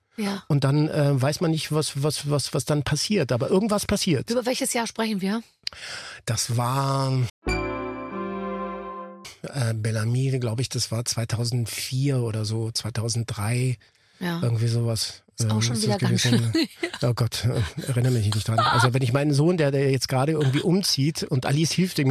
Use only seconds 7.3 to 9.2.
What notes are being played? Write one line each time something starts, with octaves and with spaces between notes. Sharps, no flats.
A1 C4 D4 E4 F#4 D7
G3 F4 C5